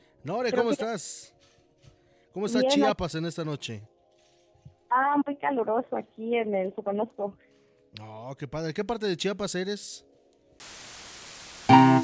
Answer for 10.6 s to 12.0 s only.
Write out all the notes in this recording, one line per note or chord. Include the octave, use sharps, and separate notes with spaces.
C3 E3 G5 A#5